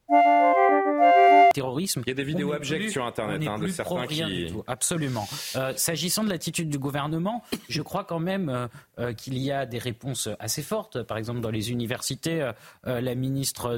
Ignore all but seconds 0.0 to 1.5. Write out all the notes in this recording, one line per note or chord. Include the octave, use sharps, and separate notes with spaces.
D4 F5
D4
C5
G4
D4
D4
C5 F5
G4
D4